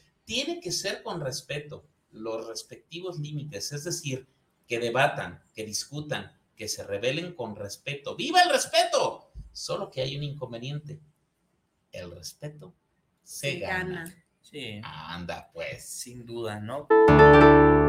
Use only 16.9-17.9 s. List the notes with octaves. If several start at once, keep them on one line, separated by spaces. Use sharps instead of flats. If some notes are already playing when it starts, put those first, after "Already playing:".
Already playing: E4 A4
D2
A4
G4
E4 A4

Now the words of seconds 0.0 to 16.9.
Tiene que ser con respeto, los respectivos límites, es decir, que debatan, que discutan, que se revelen con respeto. ¡Viva el respeto! Solo que hay un inconveniente. El respeto se Se gana. gana. Sí. Anda, pues. Sin duda, ¿no?